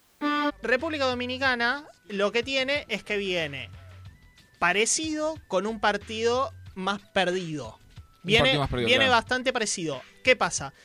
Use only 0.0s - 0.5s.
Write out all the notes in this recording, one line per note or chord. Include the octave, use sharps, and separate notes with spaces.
D4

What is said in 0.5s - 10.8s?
República Dominicana lo que tiene es que viene parecido con un partido más perdido. Viene, partido más perdido, viene claro. bastante parecido. ¿Qué pasa?